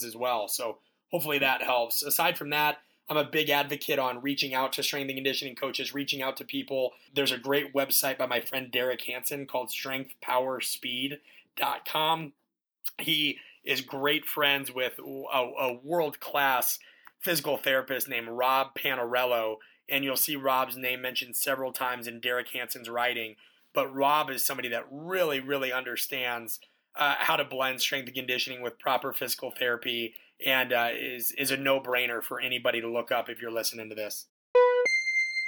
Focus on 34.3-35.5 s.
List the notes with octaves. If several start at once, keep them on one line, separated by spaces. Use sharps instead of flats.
B4
C7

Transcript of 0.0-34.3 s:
as well. So hopefully that helps. Aside from that, I'm a big advocate on reaching out to strength and conditioning coaches, reaching out to people. There's a great website by my friend Derek Hansen called strengthpowerspeed.com. He is great friends with a, a world class physical therapist named Rob Panariello. And you'll see Rob's name mentioned several times in Derek Hansen's writing. But Rob is somebody that really, really understands uh, how to blend strength and conditioning with proper physical therapy and uh, is is a no brainer for anybody to look up if you're listening to this.